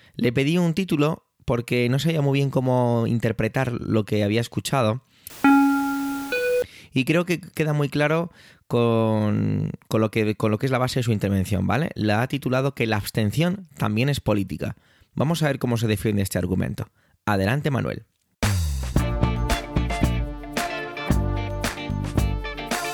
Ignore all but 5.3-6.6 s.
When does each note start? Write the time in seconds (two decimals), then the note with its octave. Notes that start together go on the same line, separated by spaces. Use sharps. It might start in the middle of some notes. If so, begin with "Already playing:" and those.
5.44 C#4
6.32 B4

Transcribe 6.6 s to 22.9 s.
y creo que queda muy claro con, con, lo que, con lo que es la base de su intervención, ¿vale? La ha titulado que la abstención también es política. Vamos a ver cómo se defiende este argumento. Adelante, Manuel.